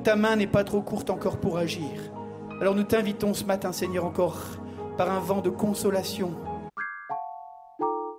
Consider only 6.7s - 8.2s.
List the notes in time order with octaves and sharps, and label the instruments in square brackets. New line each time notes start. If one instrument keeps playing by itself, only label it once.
[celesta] D6 F6 G6 G#6 C7
F5 F#5 A5 C#6
D#4 F4 A4 G5 A#5 D6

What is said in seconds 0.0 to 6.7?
ta main n'est pas trop courte encore pour agir. Alors nous t'invitons ce matin Seigneur encore par un vent de consolation